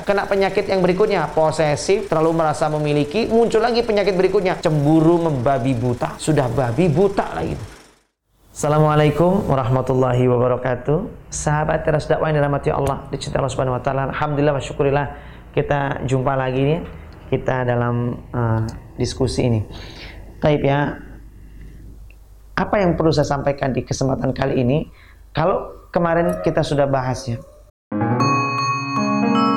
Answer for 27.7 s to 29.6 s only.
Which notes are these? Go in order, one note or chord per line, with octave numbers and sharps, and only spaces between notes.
G#2
A#2
B2
C#3 C#6
C#6
G#3 C#6
A#3
E6